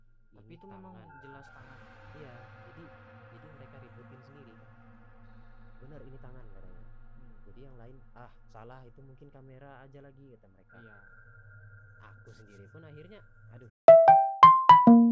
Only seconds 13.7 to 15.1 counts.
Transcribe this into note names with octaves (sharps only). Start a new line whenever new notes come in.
E5
G5
C6
B5
A#3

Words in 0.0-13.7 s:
Tapi Ini itu memang jelas tangan. Iya jadi jadi mereka ributin sendiri. Benar ini tangan katanya. Hmm. jadi yang lain ah salah itu mungkin kamera aja lagi kata mereka. Iya. Aku sendiri pun akhirnya aduh